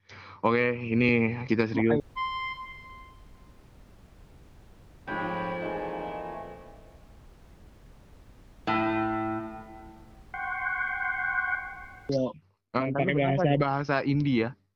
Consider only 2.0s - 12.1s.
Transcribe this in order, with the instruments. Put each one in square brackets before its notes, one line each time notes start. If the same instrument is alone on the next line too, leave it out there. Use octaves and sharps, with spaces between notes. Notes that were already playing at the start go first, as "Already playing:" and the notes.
[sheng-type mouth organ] C6
[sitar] F2 [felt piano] G#2 F3 G6 [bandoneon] C#5 G5 B5
[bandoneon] A#2 E3 A3 [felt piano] D#4 G#4 G#5
[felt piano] D#5
[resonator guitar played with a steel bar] A2
[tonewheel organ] F#5 G5 C6 C#6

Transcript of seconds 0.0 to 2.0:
Oke, ini kita serius.